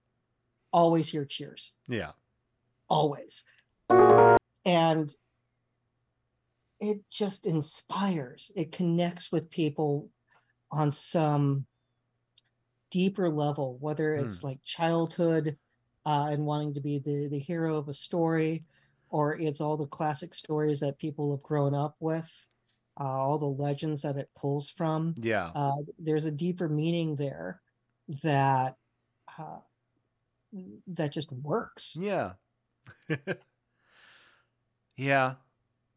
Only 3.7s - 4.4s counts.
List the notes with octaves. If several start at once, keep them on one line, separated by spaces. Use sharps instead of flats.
A#2 F#4
G#4
A#2 G#4
A#4